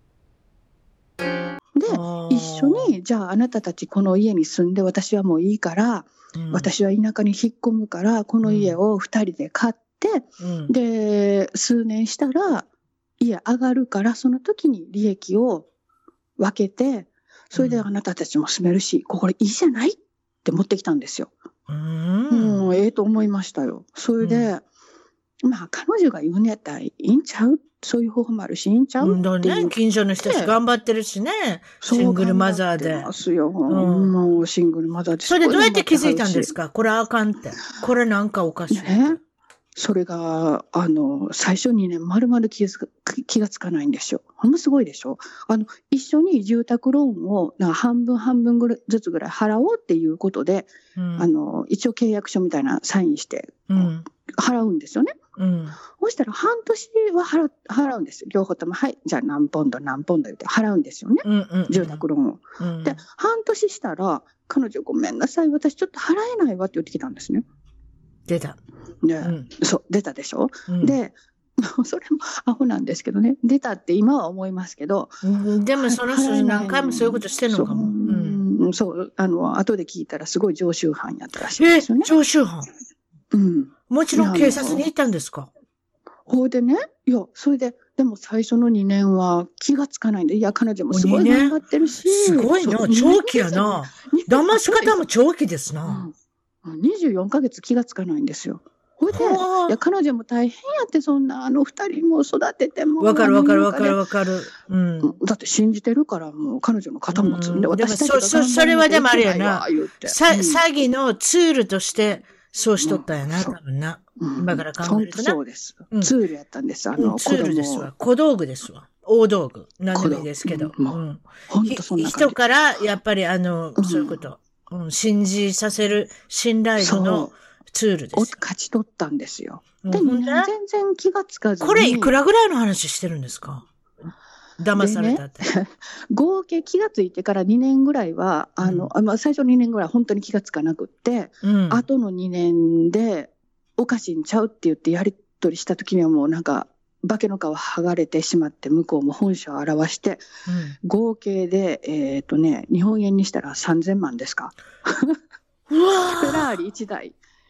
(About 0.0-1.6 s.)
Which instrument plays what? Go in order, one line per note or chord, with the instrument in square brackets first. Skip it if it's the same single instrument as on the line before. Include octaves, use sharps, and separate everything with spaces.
[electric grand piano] F3 [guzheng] C#4 [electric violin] D4 G4